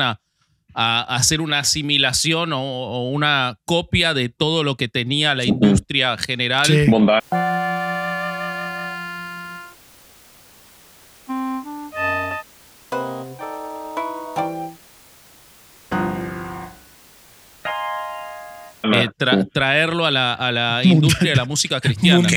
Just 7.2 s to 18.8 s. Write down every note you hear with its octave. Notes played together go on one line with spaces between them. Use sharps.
F3 F4 D5 F#5
C4
D4
F#2 D#5 A5
C3 A#3 C4 B4 C5 D#5 F#5
D#4 A4 D5 G5
E4 B4 C#6
E3 G3 C5 D5 G5
G1 C2 F3 A#5 D#6 F#6
D#5 F5 G#5 A#5 C6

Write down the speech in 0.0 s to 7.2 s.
a, a hacer una asimilación o, o una copia de todo lo que tenía la industria general, Sí. Eh,